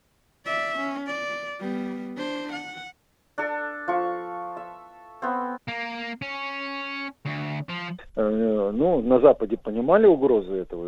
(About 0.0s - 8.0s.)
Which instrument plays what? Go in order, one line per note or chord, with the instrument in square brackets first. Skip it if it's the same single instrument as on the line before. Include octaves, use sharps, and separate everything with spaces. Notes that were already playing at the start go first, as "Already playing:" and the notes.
[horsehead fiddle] D5 E5
C#4
D5
G3 B3
D4 C5
F#5
[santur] D4 A4
F3 C#6
E5
B3 C4
[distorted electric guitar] A#3
C#4
D2
F3